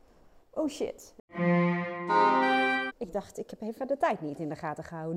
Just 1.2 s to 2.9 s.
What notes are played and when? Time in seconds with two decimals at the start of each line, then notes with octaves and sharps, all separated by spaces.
1.34 F3
2.09 G#3 C4 D#4 G4
2.42 G5